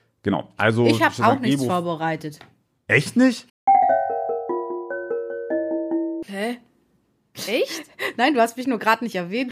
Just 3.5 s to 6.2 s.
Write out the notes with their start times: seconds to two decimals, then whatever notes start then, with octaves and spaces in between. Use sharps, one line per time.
3.67 G5
3.75 F#5
3.82 F5
3.89 C#5 E5
4.10 A#4
4.29 A#4
4.49 F4
4.70 F4
4.90 C#5
5.11 A#4
5.30 C#5
5.50 E4 D#5
5.71 E4
5.91 E4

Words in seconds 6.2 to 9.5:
Hä? Echt? Nein, du hast mich nur gerade nicht erwähnt.